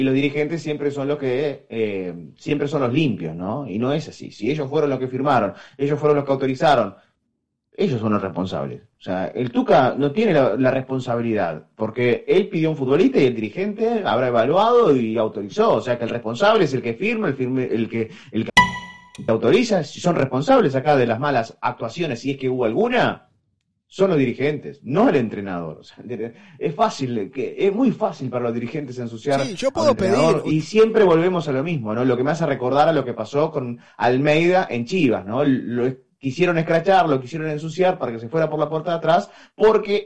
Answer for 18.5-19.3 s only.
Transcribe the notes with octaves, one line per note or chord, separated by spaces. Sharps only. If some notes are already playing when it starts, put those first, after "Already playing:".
B5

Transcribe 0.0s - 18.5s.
los dirigentes siempre son los que, eh, siempre son los limpios, ¿no? Y no es así. Si ellos fueron los que firmaron, ellos fueron los que autorizaron, ellos son los responsables. O sea, el Tuca no tiene la, la responsabilidad, porque él pidió un futbolista y el dirigente habrá evaluado y autorizó. O sea, que el responsable es el que firma, el, firme, el, que, el que